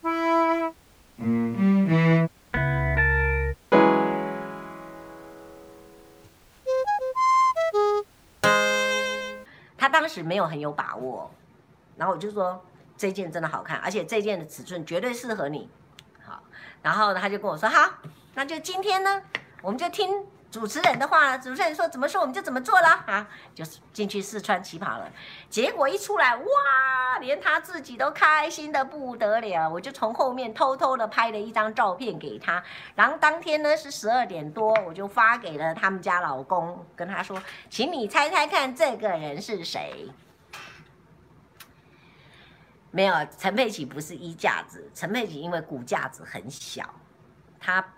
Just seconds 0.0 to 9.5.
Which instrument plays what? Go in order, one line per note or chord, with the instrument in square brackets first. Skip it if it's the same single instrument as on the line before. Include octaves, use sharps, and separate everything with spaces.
[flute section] E4
[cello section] A#2
G3
E3
[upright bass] C#2 [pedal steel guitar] B3 E4
[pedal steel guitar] A#4 A5
[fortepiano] E3 F#3 G#3 C#4 G#4 B4
[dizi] C5
G#5
C5
C6
E5
G#4
[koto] G#3 [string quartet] C5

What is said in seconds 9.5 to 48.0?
他当时没有很有把握，然后我就说这件真的好看，而且这件的尺寸绝对适合你。好然后呢，他就跟我说：“好，那就今天呢，我们就听主持人的话。主持人说怎么说，我们就怎么做了啊。就是进去试穿旗袍了。结果一出来，哇，连他自己都开心得不得了。我就从后面偷偷的拍了一张照片给他。然后当天呢是十二点多，我就发给了他们家老公，跟他说，请你猜猜看这个人是谁。”没有，陈佩琪不是衣架子。陈佩琪因为骨架子很小，她